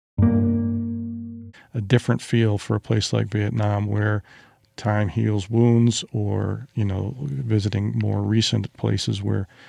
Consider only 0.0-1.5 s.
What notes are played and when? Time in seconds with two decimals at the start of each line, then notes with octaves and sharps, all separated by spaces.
0.18 G2 A#3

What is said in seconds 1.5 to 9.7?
a different feel for a place like Vietnam where time heals wounds or you know visiting more recent places where